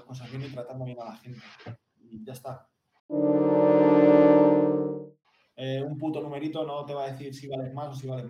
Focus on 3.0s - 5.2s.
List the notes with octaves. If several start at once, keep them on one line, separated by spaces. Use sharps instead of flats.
D3 F#3 D4 D#4 A#4 C5